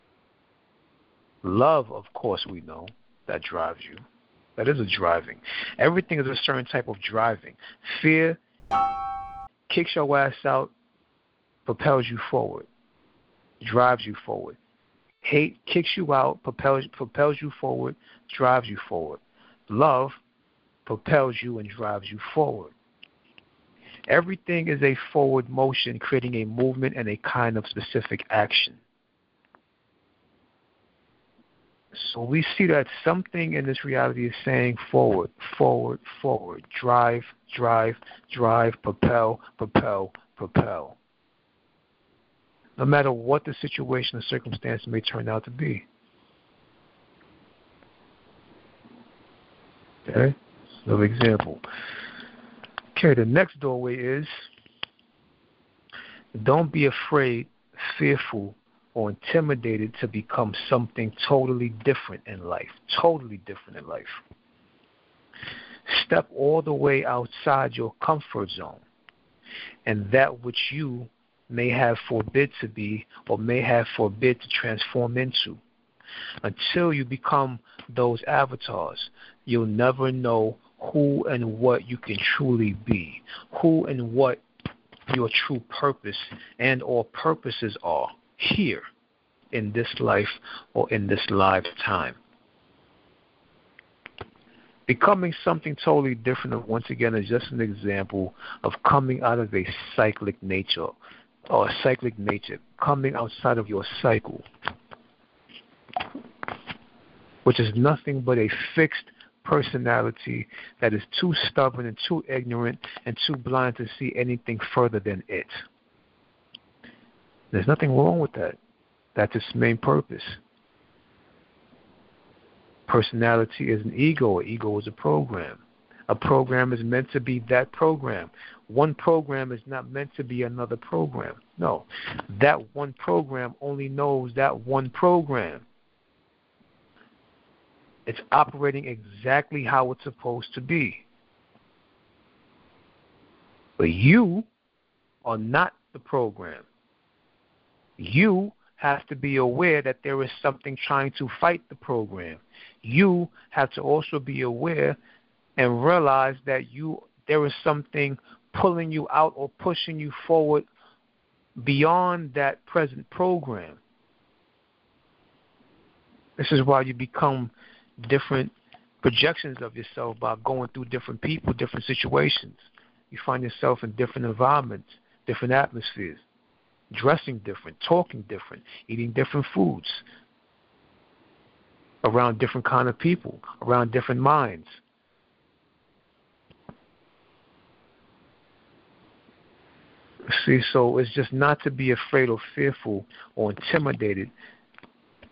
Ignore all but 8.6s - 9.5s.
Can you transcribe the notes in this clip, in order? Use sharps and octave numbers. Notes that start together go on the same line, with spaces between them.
G5 C#6 E6